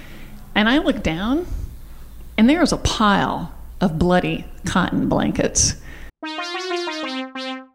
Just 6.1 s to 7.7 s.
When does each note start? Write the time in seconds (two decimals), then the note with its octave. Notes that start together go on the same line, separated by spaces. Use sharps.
6.23 D#4
6.38 F4
6.54 F#4
6.70 F4
6.87 D#4
7.03 C4
7.35 C4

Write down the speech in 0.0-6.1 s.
And I look down, and there is a pile of bloody cotton blankets.